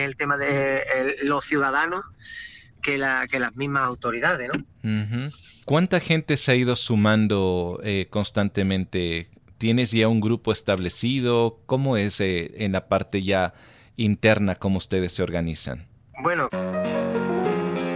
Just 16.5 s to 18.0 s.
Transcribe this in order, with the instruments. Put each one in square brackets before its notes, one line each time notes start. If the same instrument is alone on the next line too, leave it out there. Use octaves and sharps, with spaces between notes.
[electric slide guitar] F#2 [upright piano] C#5
[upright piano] D#5
[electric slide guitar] A#3 [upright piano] D#5
[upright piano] C#5
[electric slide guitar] F#2 [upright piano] A#4
[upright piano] F4
F#4
[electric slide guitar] F3 [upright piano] G#4
[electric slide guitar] C4